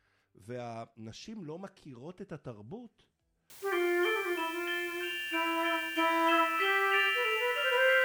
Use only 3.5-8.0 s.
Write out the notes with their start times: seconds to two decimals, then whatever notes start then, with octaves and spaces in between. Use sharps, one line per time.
3.63 G4
3.71 F4 A6 D7 G7
4.03 A4 A6 D7 G7
4.16 G4
4.25 F4
4.36 E4 A6 E7 G7
4.52 F4
4.67 A6 E7 G7
5.00 G6 D7 F7
5.31 E4 G6 D7 F7
5.63 A6 D7 G7
5.96 E4 A6 D7 G7
6.27 E6 B6 E7 G7
6.59 G4 E6 B6 E7 G7
6.92 A6 D7 F7
7.15 B4
7.23 A4 A6 D7 F7
7.40 B4
7.55 D5 F6 B6 F7
7.63 C5
7.71 B4
7.77 C5
7.88 F6 B6 F7